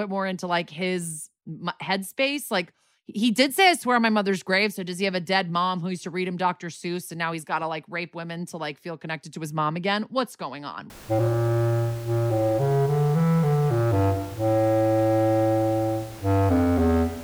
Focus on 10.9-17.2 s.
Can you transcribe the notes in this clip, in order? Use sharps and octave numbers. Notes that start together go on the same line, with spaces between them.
A2
A#2
A#2
A2
C#3
D3
E3
D3
A#2
G2
A2
G2
F2
E2